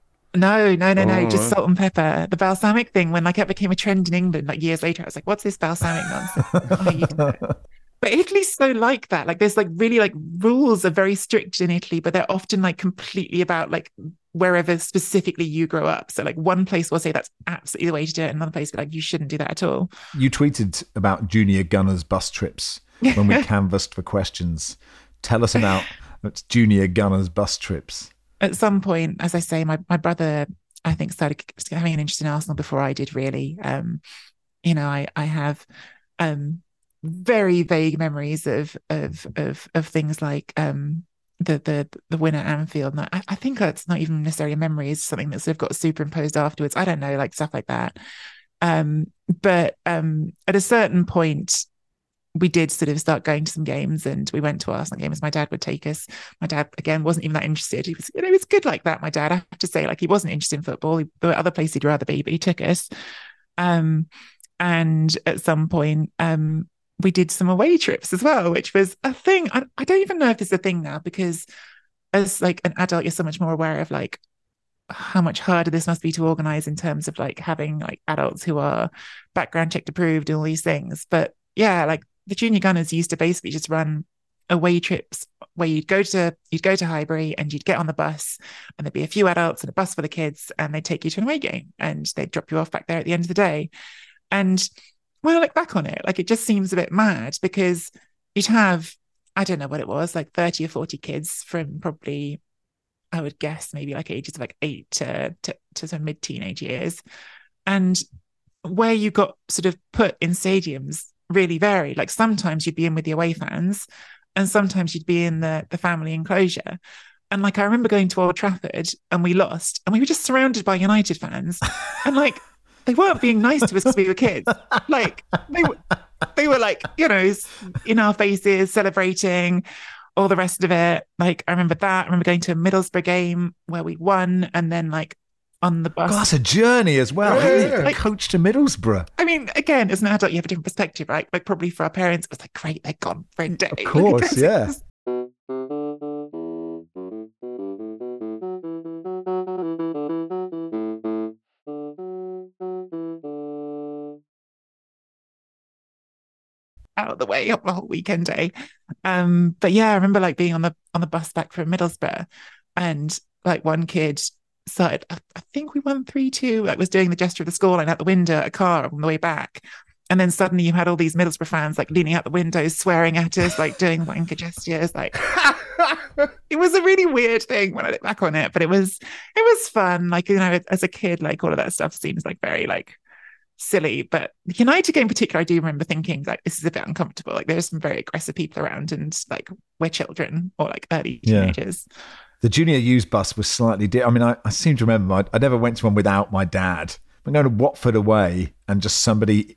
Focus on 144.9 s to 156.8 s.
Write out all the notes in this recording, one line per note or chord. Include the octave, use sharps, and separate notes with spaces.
B2
C3
D3
D3
E2
F#2
A2
B2
G2
A2
B2
A2
F#3
E3
E3
F#3
F#3
F#3
F#3
E3
E3
D3
E3
F#3
E3
A2
A2
D3
F#3
F#3
E3
D3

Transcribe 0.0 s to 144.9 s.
No, no, no, no, Oh, just right. salt and pepper. The balsamic thing, when like it became a trend in England, like years later, I was like, what's this balsamic nonsense? Why are you doing it? But Italy's so like that. Like there's like really like rules are very strict in Italy, but they're often like completely about like wherever specifically you grow up. So like one place will say that's absolutely the way to do it, another place will be like you shouldn't do that at all. You tweeted about junior gunners bus trips when we canvassed for questions. Tell us about junior gunners bus trips. At some point, as I say, my my brother, I think, started having an interest in Arsenal before I did. Really, um, you know, I I have um, very vague memories of of of of things like um, the the the win at Anfield. And I, I think that's not even necessarily a memory; it's something that sort of got superimposed afterwards. I don't know, like stuff like that. Um, but um, at a certain point. We did sort of start going to some games, and we went to Arsenal games. My dad would take us my dad again wasn't even that interested. He was, you know, he was good like that. My dad, I have to say, like he wasn't interested in football. He, there were other places he'd rather be, but he took us. Um, and at some point, um, we did some away trips as well, which was a thing. I, I don't even know if it's a thing now because as like an adult, you're so much more aware of like how much harder this must be to organize in terms of like having like adults who are background checked approved and all these things. But yeah, like the junior gunners used to basically just run away trips where you'd go to you'd go to Highbury and you'd get on the bus and there'd be a few adults and a bus for the kids and they'd take you to an away game and they'd drop you off back there at the end of the day. And when I look back on it, like it just seems a bit mad because you'd have, I don't know what it was, like 30 or 40 kids from probably, I would guess maybe like ages of like eight to to, to some mid-teenage years. And where you got sort of put in stadiums really varied. Like sometimes you'd be in with the away fans and sometimes you'd be in the the family enclosure. And like I remember going to Old Trafford and we lost and we were just surrounded by United fans. And like they weren't being nice to us because we were kids. Like they were they were like, you know, in our faces, celebrating all the rest of it. Like I remember that. I remember going to a Middlesbrough game where we won and then like on the bus. God, that's a journey as well. Yeah. Like, coach to Middlesbrough. I mean, again, as an adult, you have a different perspective, right? Like probably for our parents, it was like, great, they're gone for a day. Of course, Like, yeah.